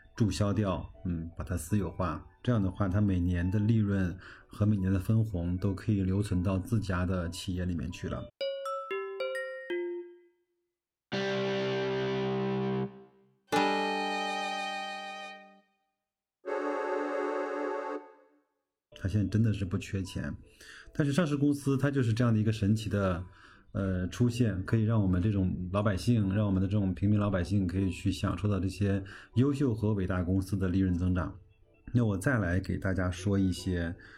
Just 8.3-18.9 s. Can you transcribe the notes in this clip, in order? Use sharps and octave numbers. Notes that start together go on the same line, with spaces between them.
C#5
E6
G4
C5
A#6
F4
C2 G3
G3 D4 A4 D#5 G5 G#5
D4 F#4 G#4 A4 C5 C#5